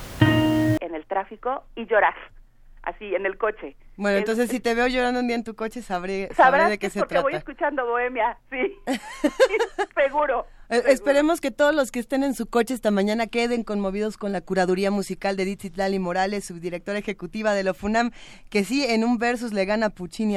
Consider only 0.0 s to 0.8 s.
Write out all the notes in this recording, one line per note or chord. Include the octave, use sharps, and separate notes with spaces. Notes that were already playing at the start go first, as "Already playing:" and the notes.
A#2 D#4